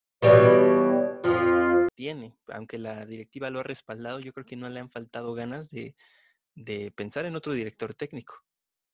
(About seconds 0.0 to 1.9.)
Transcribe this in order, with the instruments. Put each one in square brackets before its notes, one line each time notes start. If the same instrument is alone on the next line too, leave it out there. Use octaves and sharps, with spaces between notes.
[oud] B2 E3 G3 [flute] C#5
[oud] F2 F3 [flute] F4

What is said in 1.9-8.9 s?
tiene. Aunque la directiva lo ha respaldado, yo creo que no le han faltado ganas de, de pensar en otro director técnico.